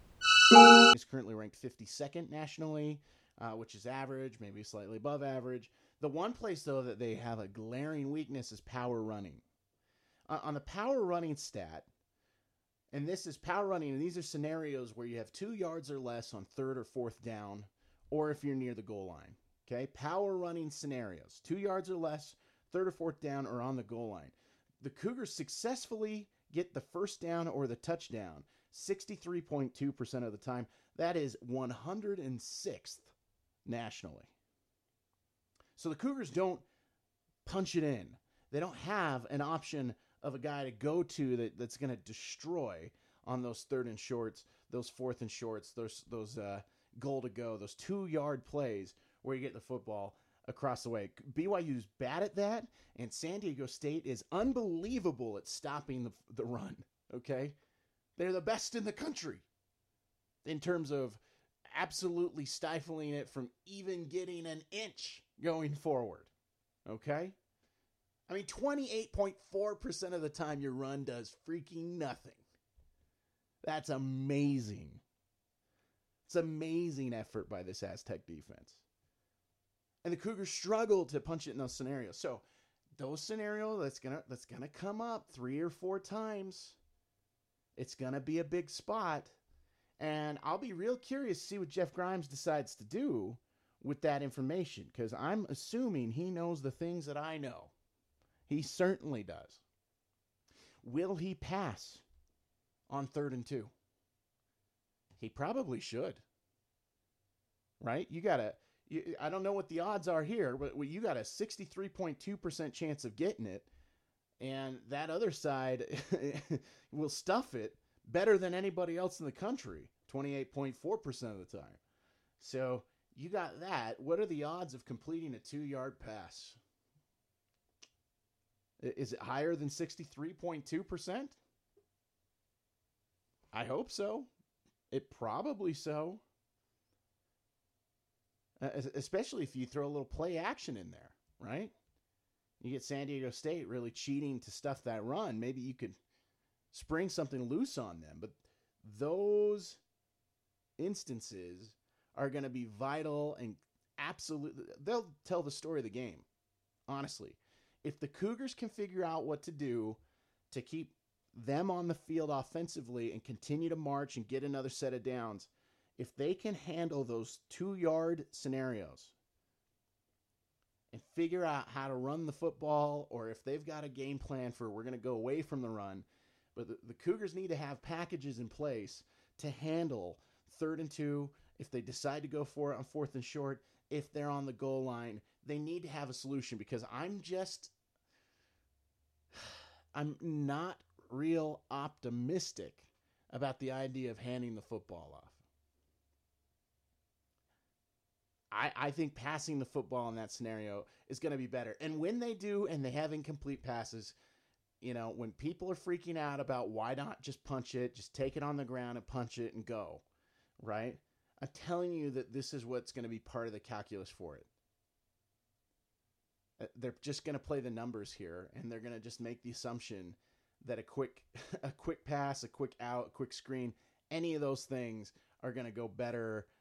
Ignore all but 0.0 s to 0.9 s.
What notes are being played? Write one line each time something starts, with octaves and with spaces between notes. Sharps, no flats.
E6 F#6
A#3 G4 A4 G#5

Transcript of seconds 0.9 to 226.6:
is currently ranked 52nd nationally, uh, which is average, maybe slightly above average. The one place though that they have a glaring weakness is power running. Uh, on the power running stat, and this is power running, and these are scenarios where you have two yards or less on third or fourth down, or if you're near the goal line. Okay, power running scenarios, two yards or less, third or fourth down, or on the goal line. The Cougars successfully get the first down or the touchdown 63.2% of the time. That is 106th nationally. So the Cougars don't punch it in. They don't have an option of a guy to go to that, that's going to destroy on those third and shorts, those fourth and shorts, those those uh, goal to go, those two yard plays where you get the football across the way. BYU's bad at that, and San Diego State is unbelievable at stopping the, the run. Okay? They're the best in the country in terms of absolutely stifling it from even getting an inch going forward. Okay? I mean, 28.4% of the time your run does freaking nothing. That's amazing. It's amazing effort by this Aztec defense. And the Cougars struggle to punch it in those scenarios. So those scenarios that's gonna that's gonna come up three or four times. It's gonna be a big spot. And I'll be real curious to see what Jeff Grimes decides to do with that information, because I'm assuming he knows the things that I know. He certainly does. Will he pass on third and two? He probably should. Right? You gotta I don't know what the odds are here, but you got a 63.2% chance of getting it. And that other side will stuff it better than anybody else in the country, 28.4% of the time. So you got that. What are the odds of completing a two yard pass? Is it higher than 63.2%? I hope so. It probably so uh, especially if you throw a little play action in there, right? You get San Diego State really cheating to stuff that run. Maybe you could spring something loose on them, but those instances are going to be vital and absolutely they'll tell the story of the game. Honestly, if the Cougars can figure out what to do to keep them on the field offensively and continue to march and get another set of downs, if they can handle those two yard scenarios and figure out how to run the football, or if they've got a game plan for we're going to go away from the run, but the, the Cougars need to have packages in place to handle third and two. If they decide to go for it on fourth and short, if they're on the goal line, they need to have a solution because I'm just, I'm not real optimistic about the idea of handing the football off. I, I think passing the football in that scenario is going to be better. And when they do and they have incomplete passes, you know, when people are freaking out about why not just punch it, just take it on the ground and punch it and go, right? I'm telling you that this is what's going to be part of the calculus for it. Uh, they're just going to play the numbers here and they're going to just make the assumption that a quick a quick pass, a quick out, a quick screen, any of those things are going to go better